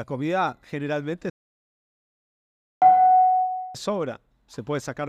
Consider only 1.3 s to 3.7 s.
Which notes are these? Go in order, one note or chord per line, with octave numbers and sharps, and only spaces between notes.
F#5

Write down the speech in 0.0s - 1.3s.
comida generalmente